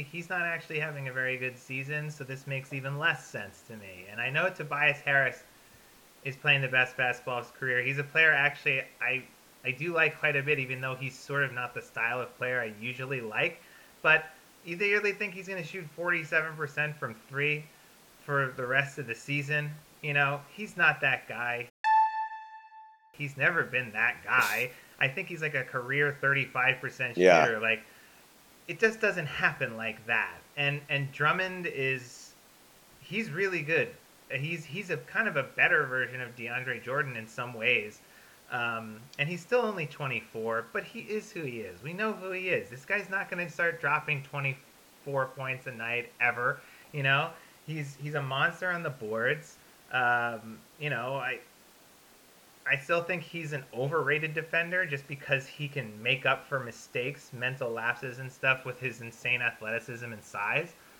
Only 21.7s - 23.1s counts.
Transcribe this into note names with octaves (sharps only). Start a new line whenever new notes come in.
A5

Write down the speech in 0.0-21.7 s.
He's not actually having a very good season, so this makes even less sense to me. And I know Tobias Harris is playing the best basketball of his career. He's a player actually I I do like quite a bit, even though he's sort of not the style of player I usually like. But you really think he's going to shoot 47% from three for the rest of the season? You know, he's not that guy.